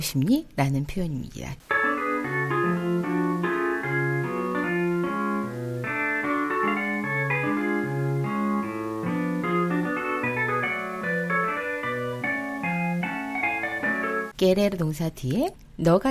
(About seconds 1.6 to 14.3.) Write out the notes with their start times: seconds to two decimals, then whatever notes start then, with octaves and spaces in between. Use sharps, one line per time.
1.71 A4 C#5
1.83 B3 D4
1.97 G#4 B4
2.24 C#3 F#4 A4
2.50 F4 G#4
2.64 F3 A3
2.77 F4
3.03 F3 D4 F#4
3.43 A3 C#4 F4 G#4
3.83 C#3 F4 G#4
4.23 F#3 B3
4.55 D4
4.64 F3 F4
5.04 G#3 C#4
5.43 B2
5.84 A3 D4
6.23 D3 D4 F#4
6.50 F#4 A4
6.63 G#3 D4 F5
6.77 D5 F#5
7.03 C#3 A4 C#5
7.30 G#4 B4
7.43 G#3 D4
7.57 F4 G#4
7.83 C#3
8.24 G#3 C#4
8.63 A2
9.03 F3 B3 D4
9.43 F3 F4 G#4
9.70 D4 F#4
9.83 B3 D4
9.96 F#4 A4
10.23 B2 B4
10.37 A4
10.48 G#4 B4
10.63 F#3 A3 D5 F#5
11.03 F3 B4 D5
11.30 A4 C#5
11.44 A3 D4
11.56 B4 D5
11.83 B2 B4 D5
12.23 A3 C#4 D5 F#5
12.63 F3 F5 G#5
13.03 A3 C#4 F#5 A5
13.35 F#5
13.43 A2 F5 G#5
13.63 D5 F#5
13.83 F#3 A3 C#4 B4 D5
14.03 A4 C#5